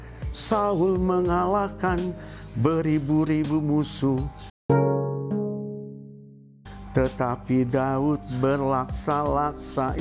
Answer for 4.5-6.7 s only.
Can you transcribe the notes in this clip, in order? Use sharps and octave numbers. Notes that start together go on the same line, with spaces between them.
C#3 F#3 C#4 F4 A4 A#4
G#3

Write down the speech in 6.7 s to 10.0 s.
tetapi Daud berlaksa-laksa.